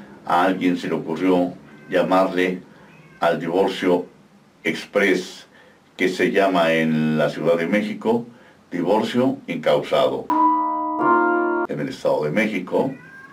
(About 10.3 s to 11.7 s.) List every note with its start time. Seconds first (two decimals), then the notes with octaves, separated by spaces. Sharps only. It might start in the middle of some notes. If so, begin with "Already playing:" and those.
Already playing: A#3 D#4 B5
10.99 A#3 C#4 F4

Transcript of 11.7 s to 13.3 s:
En el Estado de México